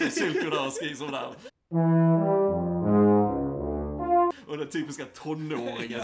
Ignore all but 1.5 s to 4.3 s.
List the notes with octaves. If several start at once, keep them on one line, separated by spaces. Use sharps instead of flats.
E3
G3
F2
G#2
C#2
D2
F4